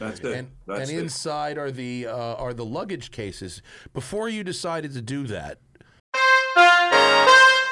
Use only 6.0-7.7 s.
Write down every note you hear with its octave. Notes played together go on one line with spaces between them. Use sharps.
C5
F4
G#2 D#3 A#3 C#4 C5 A#5
C5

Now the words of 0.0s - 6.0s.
That's it. And, That's and it. inside are the uh, are the luggage cases. Before you decided to do that,